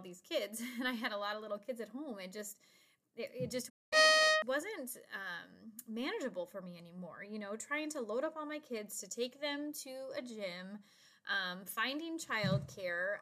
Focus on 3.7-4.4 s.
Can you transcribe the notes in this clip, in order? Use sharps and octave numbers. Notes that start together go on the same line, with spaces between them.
D#5